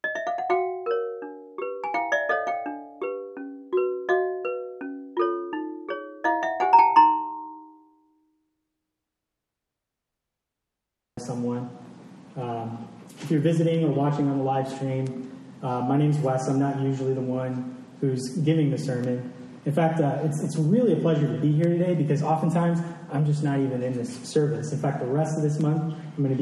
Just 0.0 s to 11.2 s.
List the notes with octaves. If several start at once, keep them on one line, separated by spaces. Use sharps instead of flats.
D#5
E5
F5
F#5
F#4 F5 G5
A#4 C#5
D4
G4 B4
G#5
E4 F5 G5
D5 E5
A4 C#5 D#5 F5
F5 G5
D4
G4 B4
C#4
F#4 B4
F#4 D#5 F5
B4
C#4
F4 A4 C#5
D#4
G#4 C#5
E4 D#5 F5
E5 F#5
G4 C5 F#5 G#5
A#5
G5 A5
D#4 A#5 C6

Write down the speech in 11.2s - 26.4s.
someone. Um, if you're visiting or watching on the live stream, uh, my name's Wes. I'm not usually the one who's giving the sermon. In fact, uh, it's, it's really a pleasure to be here today because oftentimes I'm just not even in this service. In fact, the rest of this month, I'm going to